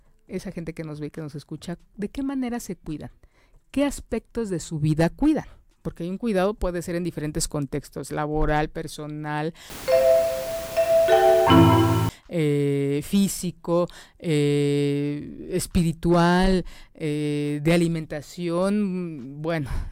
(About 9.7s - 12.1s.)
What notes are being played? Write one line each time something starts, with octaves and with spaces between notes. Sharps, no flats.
C5 E5
E5
F#4 A4 E5 G5
F#2 A2 E3 C4 E4 B5